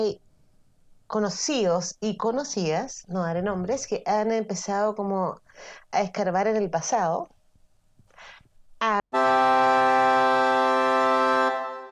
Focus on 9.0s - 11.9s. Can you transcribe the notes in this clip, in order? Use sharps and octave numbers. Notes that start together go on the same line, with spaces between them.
C4 G4 E5 A5